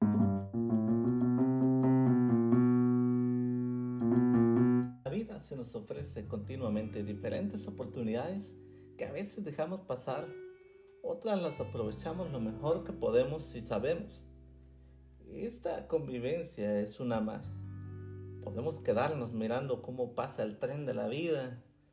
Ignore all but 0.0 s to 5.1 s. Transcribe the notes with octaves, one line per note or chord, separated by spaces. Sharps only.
G#2
G#2
G2
A#2
A2
A#2
B2
B2
C3
C3
C3
B2
A#2
B2
A#2
B2
A#2
B2